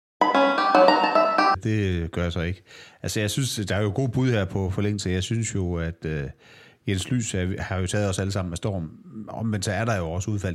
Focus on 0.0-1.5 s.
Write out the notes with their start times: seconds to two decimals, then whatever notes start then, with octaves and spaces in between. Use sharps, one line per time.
0.21 B5
0.35 C#4
0.58 G4
0.75 F#3
0.88 A#5
1.04 A5
1.15 E5
1.38 G4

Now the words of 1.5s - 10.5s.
Det gør jeg så ikke. Altså, jeg synes, der er jo god bud her på forlængelse. Jeg synes jo, at Øh Jens Lys er, har jo taget os alle sammen med storm. Omvendt så er der jo også udfald.